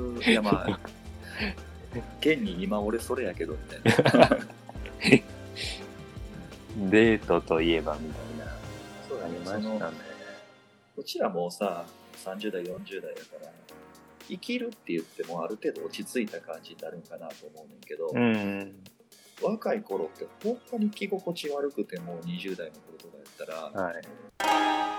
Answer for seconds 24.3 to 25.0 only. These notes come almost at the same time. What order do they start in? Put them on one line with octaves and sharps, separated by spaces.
G3 D#4 G#4 G4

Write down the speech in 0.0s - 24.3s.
いや、まあ、現に今俺それやけど、みたいな。い。デートといえばみたいな。そうありましたね。うちらもうさ、30代、40代やから、生きるって言ってもある程度落ち着いた感じになるんかなと思うねんけど、うん。若い頃って本当に着心地悪くても20代の頃とかやったら、はい。